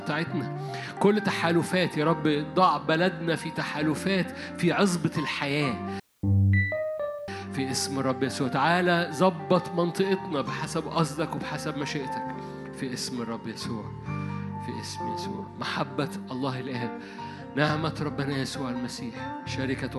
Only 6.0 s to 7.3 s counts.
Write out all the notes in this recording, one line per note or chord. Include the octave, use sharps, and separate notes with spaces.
G2
B6
D#5
D5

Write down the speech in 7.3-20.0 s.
في اسم الرب يسوع. تعالى ظبط منطقتنا بحسب قصدك وبحسب مشيئتك في اسم الرب يسوع. في اسم يسوع. محبة الله الآب نعمة ربنا يسوع المسيح. شركة